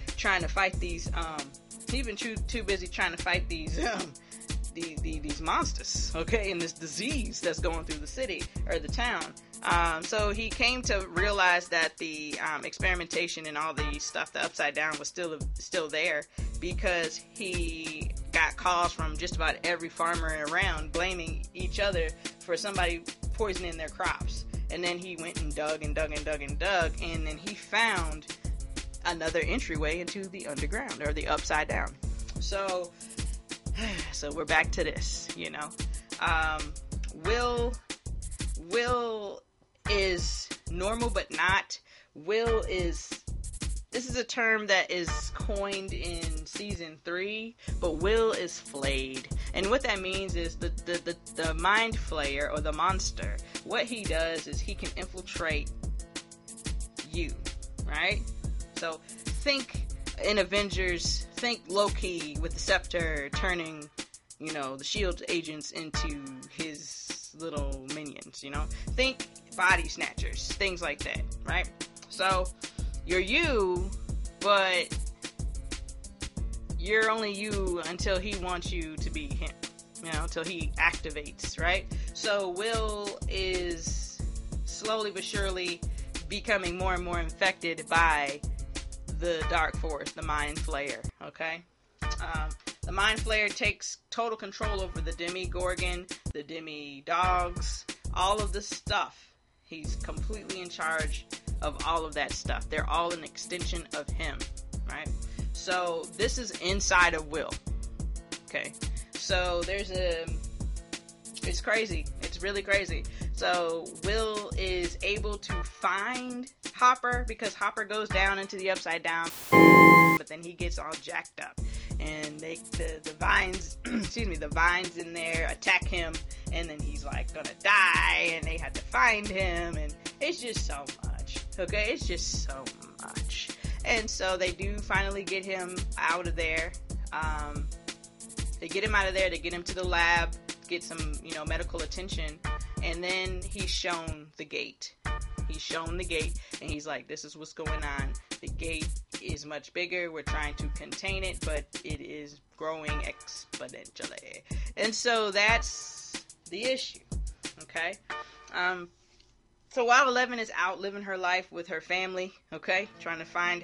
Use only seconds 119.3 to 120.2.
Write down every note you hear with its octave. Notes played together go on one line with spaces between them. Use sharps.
F#1 E3 C6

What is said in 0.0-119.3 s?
trying to fight these. Um, he'd been too too busy trying to fight these. Um, the, the, these monsters, okay, and this disease that's going through the city or the town. Um, so he came to realize that the um, experimentation and all the stuff, the upside down, was still still there because he got calls from just about every farmer around blaming each other for somebody poisoning their crops. And then he went and dug and dug and dug and dug, and then he found another entryway into the underground or the upside down. So so we're back to this, you know. Um, Will Will is normal but not. Will is this is a term that is coined in season three, but Will is flayed. And what that means is the, the, the, the mind flayer or the monster, what he does is he can infiltrate you, right? So think in Avengers, think Loki with the scepter turning, you know, the shield agents into his little minions, you know? Think body snatchers, things like that, right? So, you're you, but you're only you until he wants you to be him, you know, until he activates, right? So, Will is slowly but surely becoming more and more infected by the Dark Force, the Mind Flayer. Okay, um, the Mind Flayer takes total control over the Demogorgon, the Demodogs, all of the stuff. He's completely in charge of all of that stuff. They're all an extension of him, right? So this is inside of Will. Okay, so there's a. It's crazy. It's really crazy. So Will is able to find Hopper because Hopper goes down into the upside down,